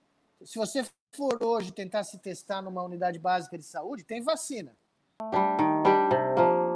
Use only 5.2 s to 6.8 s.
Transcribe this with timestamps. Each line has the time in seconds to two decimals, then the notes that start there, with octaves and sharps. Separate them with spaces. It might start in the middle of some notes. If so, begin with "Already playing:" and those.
Already playing: A3
5.32 G3 D4 G4
5.59 D#3
5.85 G3 D4 G4
6.11 C3
6.37 F3 A#3